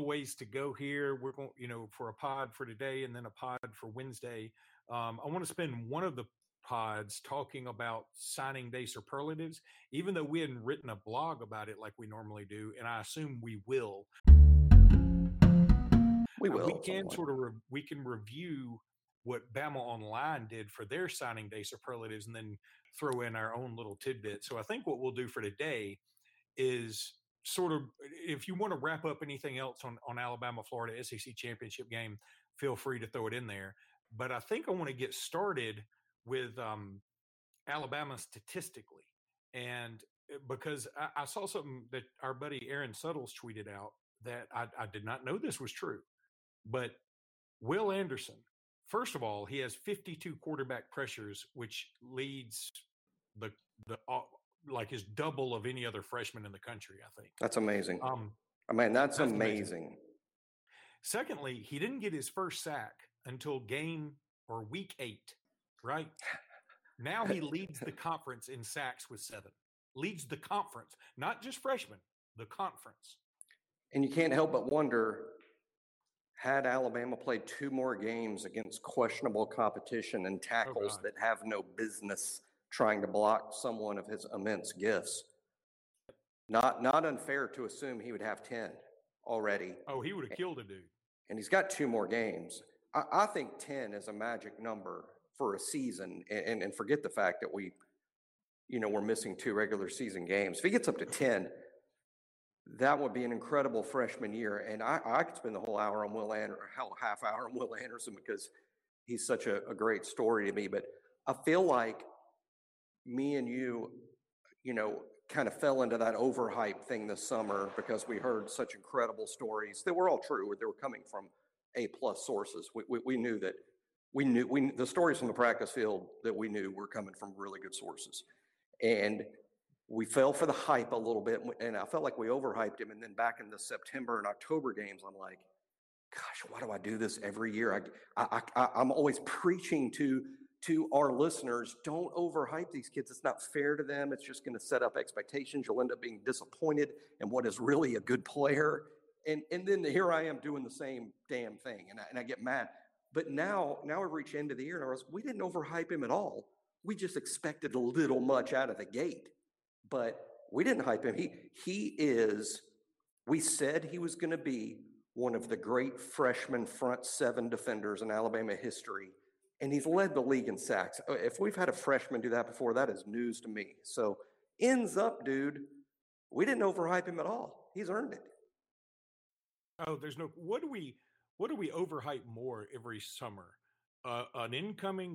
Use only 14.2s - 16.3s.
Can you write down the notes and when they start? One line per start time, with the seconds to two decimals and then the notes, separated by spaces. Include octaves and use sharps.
14.27 D2
14.71 F1
14.90 F3 C#4
15.42 F3
15.69 B3
15.92 A#3